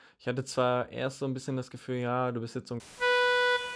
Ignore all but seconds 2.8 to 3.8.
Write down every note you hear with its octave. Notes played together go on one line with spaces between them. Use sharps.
B4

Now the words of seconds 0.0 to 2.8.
Ich hatte zwar erst so ein bisschen das Gefühl, ja, du bist jetzt so ein